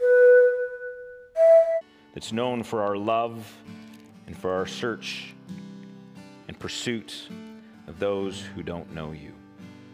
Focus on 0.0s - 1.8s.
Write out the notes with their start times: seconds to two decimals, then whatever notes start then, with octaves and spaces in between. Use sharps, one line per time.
0.01 B4
1.37 E5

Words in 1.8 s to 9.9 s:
that's known for our love and for our search and pursuit of those who don't know you.